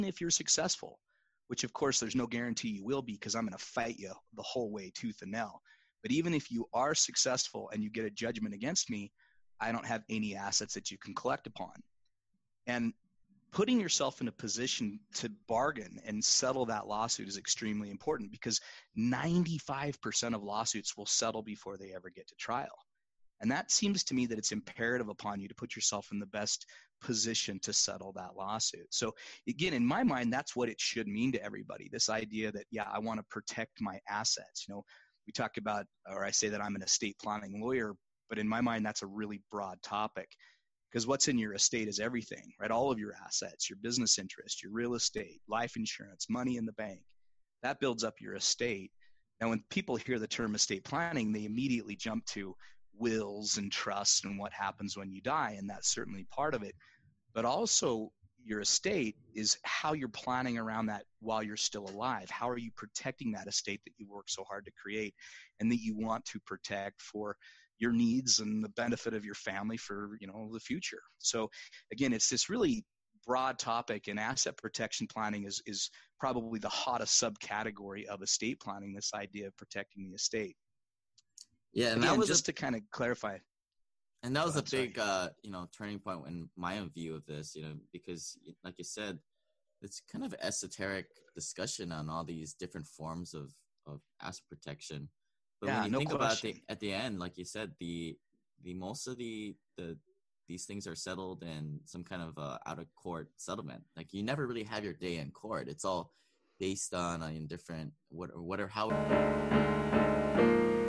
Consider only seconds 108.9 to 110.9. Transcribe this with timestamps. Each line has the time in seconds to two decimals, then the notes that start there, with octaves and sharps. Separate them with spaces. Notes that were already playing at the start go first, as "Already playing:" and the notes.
Already playing: D2 D3 G#3 D#4
109.09 D2 D3 G#3 D#4
109.51 D2 D3 G#3 D#4
109.92 D2 D3 G#3 D#4
110.35 G#2 F3 A#3